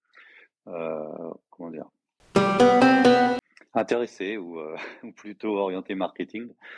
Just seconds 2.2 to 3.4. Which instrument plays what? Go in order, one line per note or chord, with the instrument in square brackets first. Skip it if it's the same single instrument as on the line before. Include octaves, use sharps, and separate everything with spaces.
[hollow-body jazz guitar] G3
B3
C4
B3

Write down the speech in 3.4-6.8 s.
intéressé ou, euh, ou, plutôt orienté marketing,